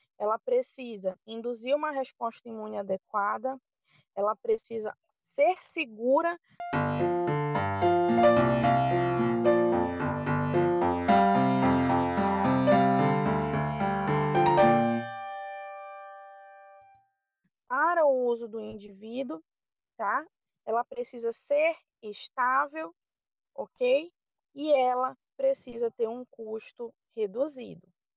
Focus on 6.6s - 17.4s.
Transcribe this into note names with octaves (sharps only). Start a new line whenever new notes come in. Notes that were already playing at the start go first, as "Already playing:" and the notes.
Already playing: F5
G1
F3
D3
G2
F3 F5
A#2
F5
D5
C2
C2 F5
F3
A#2
F3 D5
F2
G1
G1
F3
F2
G3 F5
C3
F2
F2
G3
C3
D5
G3 F5
D3
D2
D2
G3
D3
F3 G5
A#5
A#2 D5 G5